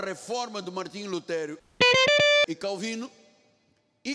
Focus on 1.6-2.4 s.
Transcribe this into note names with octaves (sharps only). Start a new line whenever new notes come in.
B4
C5
D5
D5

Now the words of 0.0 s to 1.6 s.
a reforma do Martinho Lutero